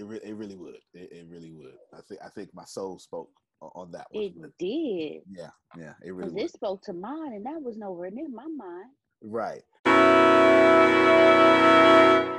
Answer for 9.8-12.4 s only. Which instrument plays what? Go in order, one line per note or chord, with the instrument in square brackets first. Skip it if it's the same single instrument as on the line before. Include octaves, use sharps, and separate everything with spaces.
[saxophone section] F#2 B2 C#4 E4 E5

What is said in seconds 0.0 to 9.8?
It, re- it really would. It, it really would. I think I think my soul spoke on that one. It did. yeah, yeah, it really would. it spoke to mine, and that was nowhere near my mind. Right.